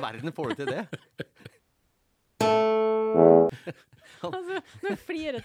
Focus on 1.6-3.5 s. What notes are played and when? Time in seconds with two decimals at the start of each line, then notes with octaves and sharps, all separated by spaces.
2.41 A3
3.14 E2